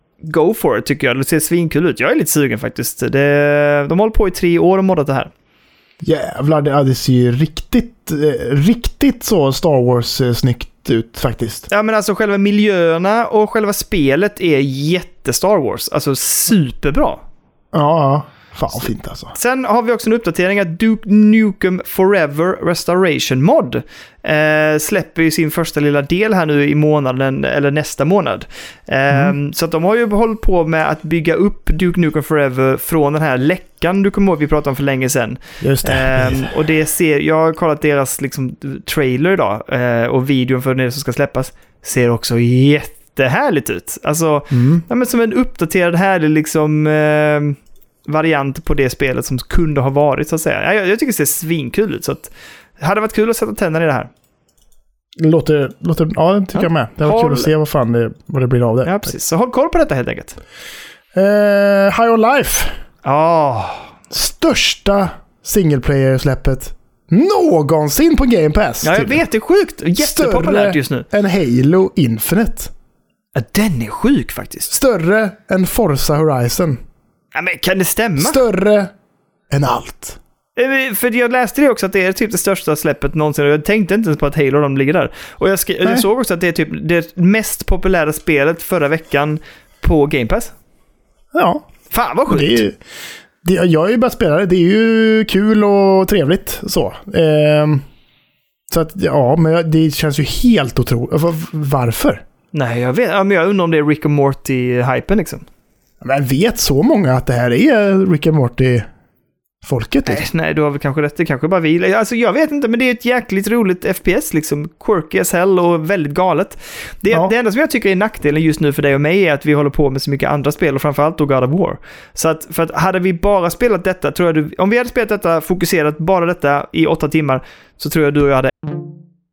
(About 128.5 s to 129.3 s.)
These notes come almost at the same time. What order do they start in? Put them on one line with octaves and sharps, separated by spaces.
D#3 D3 F3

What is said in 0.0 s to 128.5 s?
Go for it tycker jag. Det ser svinkul ut. Jag är lite sugen faktiskt. Det, de har hållit på i tre år och moddat det här. Jävlar, det, det ser ju riktigt, eh, riktigt så Star Wars-snyggt ut faktiskt. Ja men alltså själva miljöerna och själva spelet är jätte-Star Wars. Alltså superbra. Ja. Fan vad fint alltså. Sen har vi också en uppdatering att Duke Nukem Forever Restoration Mod eh, släpper ju sin första lilla del här nu i månaden, eller nästa månad. Eh, Så att de har ju hållit på med att bygga upp Duke Nukem Forever från den här läckan du kommer ihåg vi pratade om för länge sedan. Just det. Ehm, och det ser, jag har kollat deras liksom, trailer idag eh, och videon för det som ska släppas. Ser också jättehärligt ut. Alltså, Mm. ja, men som en uppdaterad härlig liksom, eh, variant på det spelet som kunde ha varit så att säga. Jag, jag tycker det ser svinkul ut så att det hade varit kul att sätta tänderna i det här. Låter, låter, ja, det tycker Ja. jag med. Det var Håll- kul att se vad fan det, vad det blir av det. Ja, precis. Så håll koll på detta helt enkelt. Eh, High on Life. Ja, Största single player-släppet någonsin på Game Pass. ja jag tydligen. vet. Det är sjukt. Jättepopulärt just nu. än Halo Infinite. Ja, den är sjuk faktiskt. Större än Forza Horizon. Ja, men kan det stämma? Större än allt. Eh, För jag läste det också att det är typ det största släppet någonsin och jag tänkte inte ens på att Halo de ligger där. Och jag, jag såg också att det är typ det mest populära spelet förra veckan på Game Pass. Ja, Fan vad och det är sjukt! det, jag har ju börjat spela det. Är ju kul och trevligt så. Ehm, så att, ja, men det känns ju helt otroligt. Va- Varför? Nej, jag vet. Ja, men jag undrar om det är Rick och Morty-hypen liksom. Men vet så många att det här är Rick and Morty-folket? Nej, Liksom? nej, du har väl kanske rätt. Det kanske bara vi. Alltså jag vet inte, men det är ett jäkligt roligt FPS liksom. Quirky as hell och väldigt galet. Det, Ja. det enda som jag tycker är nackdelen just nu för dig och mig är att vi håller på med så mycket andra spel och framförallt då God of War. Så att, för att hade vi bara spelat detta, tror jag du, om vi hade spelat detta, fokuserat bara detta i åtta timmar, så tror jag du och jag hade